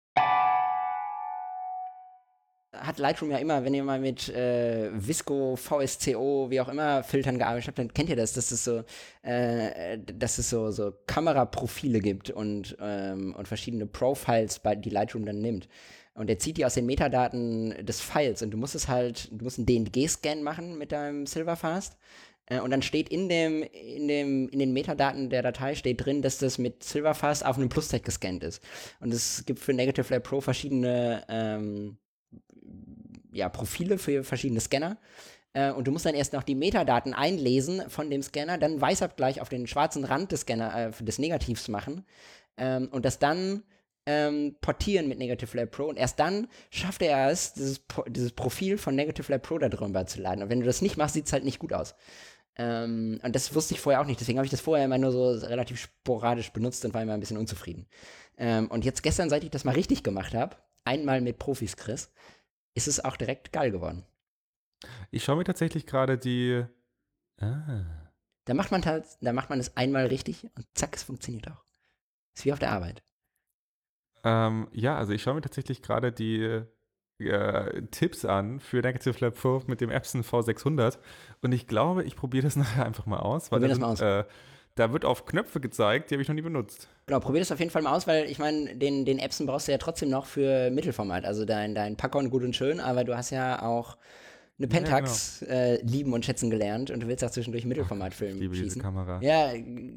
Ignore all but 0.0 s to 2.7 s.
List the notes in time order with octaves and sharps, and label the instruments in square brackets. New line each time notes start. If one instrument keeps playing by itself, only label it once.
[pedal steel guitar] F#5 G#5 A5 B5 D6